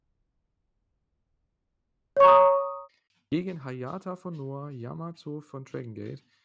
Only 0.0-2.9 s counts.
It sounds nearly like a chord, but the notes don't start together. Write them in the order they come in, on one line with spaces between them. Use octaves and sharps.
C#5 C#6 A#5 D#6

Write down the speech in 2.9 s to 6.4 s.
gegen Hayata von Noah, Yamato von Dragon Gate